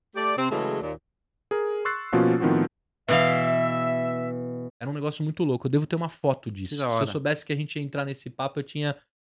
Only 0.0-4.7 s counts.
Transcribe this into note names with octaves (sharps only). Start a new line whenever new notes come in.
A3 G4 D5
C3 C4
C#3 E3 F#3 G#3 A3
D#2 A#2
G#4 A#4
C6 C#6 E6 F#6 A6 C7
B2 F3 A#3 C#4 F4 F#4
A2 D#3 F3 B3 C4 F#4
B2 E3 E5 F5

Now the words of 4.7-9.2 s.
Era um negócio muito louco. Eu devo ter uma foto disso. Se eu soubesse que a gente ia entrar nesse papo, eu tinha